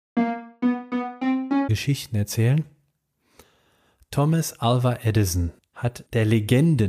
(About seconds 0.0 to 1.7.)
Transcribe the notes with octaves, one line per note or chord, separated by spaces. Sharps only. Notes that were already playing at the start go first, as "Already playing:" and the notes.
A#3
B3
B3
C4
C#4